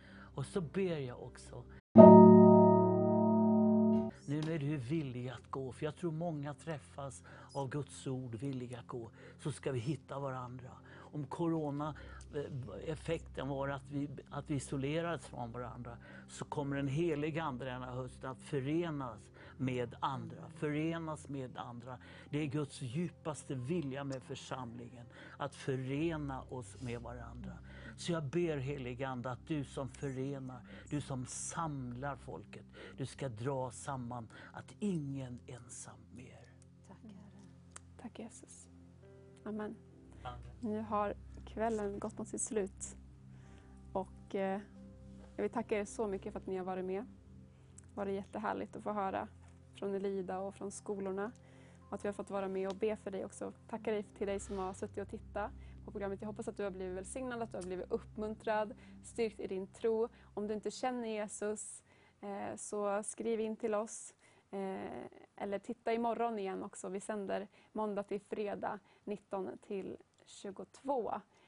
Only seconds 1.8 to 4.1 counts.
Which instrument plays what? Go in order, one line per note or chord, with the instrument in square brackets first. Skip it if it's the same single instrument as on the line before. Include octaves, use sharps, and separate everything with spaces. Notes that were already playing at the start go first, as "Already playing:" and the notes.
[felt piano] A2 F#3 D#5 A#5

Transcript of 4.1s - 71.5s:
nu när du är villig att gå, för jag tror många träffas av Guds ord, villiga att gå, så ska vi hitta varandra. Om coronaeffekten eh, var att vi, att vi isolerades från varandra, så kommer den heliga Ande denna höst att förenas med andra, förenas med andra. Det är Guds djupaste vilja med församlingen, att förena oss med varandra. Så jag ber heliga Ande att du som förenar, du som samlar folket, folket. Du ska dra samman att ingen ensam mer. Tack Herre. Tack Jesus. Amen. Amen. Nu har kvällen gått mot sitt slut. Och eh, jag vill tacka er så mycket för att ni har varit med. Det har varit jättehärligt att få höra från Elida och från skolorna. Och att vi har fått vara med och be för dig också. Tackar dig till dig som har suttit och tittat på programmet. Jag hoppas att du har blivit välsignad, att du har blivit uppmuntrad, styrkt i din tro. Om du inte känner Jesus, Eh, så skriv in till oss. Eh, eller titta imorgon igen också. Vi sänder måndag till fredag 19 till 22.